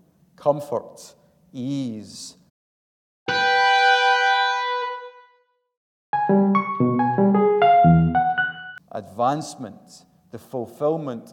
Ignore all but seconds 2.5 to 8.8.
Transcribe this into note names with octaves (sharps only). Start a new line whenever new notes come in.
B4 G5
G#5
G3
C#6
B2
G#5
G3
G#4
F5
E2
F#5
F#6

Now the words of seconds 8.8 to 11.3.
advancement, the fulfillment